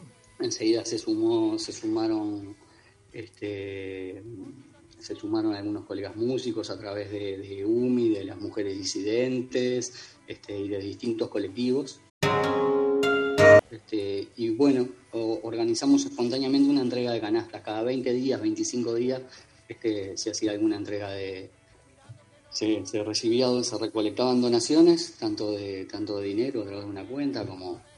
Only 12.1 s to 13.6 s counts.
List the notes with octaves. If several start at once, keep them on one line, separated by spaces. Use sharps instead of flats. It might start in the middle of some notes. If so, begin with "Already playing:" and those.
F#3 G#3 C4
C#4
F5
G#2 A#3 D#5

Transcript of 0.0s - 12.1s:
enseguida se sumó, se sumaron, este, se sumaron algunos colegas músicos a través de, UMI, de las mujeres disidentes, este, y de distintos colectivos.